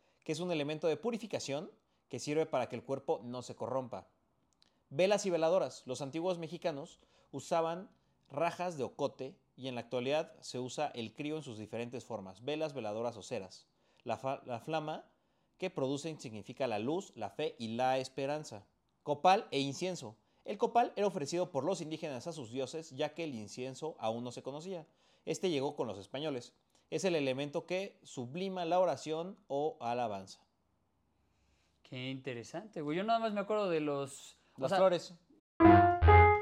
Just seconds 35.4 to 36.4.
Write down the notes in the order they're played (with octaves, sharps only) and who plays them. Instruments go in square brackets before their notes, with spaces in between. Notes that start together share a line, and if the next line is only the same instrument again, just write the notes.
[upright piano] E4
[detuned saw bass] G2 [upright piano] F4
[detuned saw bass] E2
[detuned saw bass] F2 [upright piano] G#4